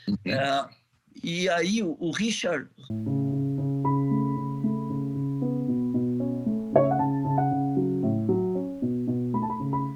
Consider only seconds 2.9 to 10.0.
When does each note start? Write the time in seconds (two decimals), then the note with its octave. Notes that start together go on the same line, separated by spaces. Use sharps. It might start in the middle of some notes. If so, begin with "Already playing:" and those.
Already playing: A2
3.06 C#3
3.32 C#3
3.58 C#3
3.84 C#3 B5
4.11 A3
4.36 C#3
4.64 A3
4.90 C#3
5.15 C#3
5.42 B3
5.68 B2
5.94 B2
6.20 C#4
6.46 A3
6.73 C#3 C#5
6.83 E5
6.91 F#5
6.99 C#3 A5
7.25 C#3
7.38 F#5
7.51 C#3
7.77 F#3
8.03 A2
8.29 F#3
8.55 C#4
8.82 B2
9.07 B2
9.33 A3 B5
9.42 A5
9.50 B5
9.60 C#3
9.73 B5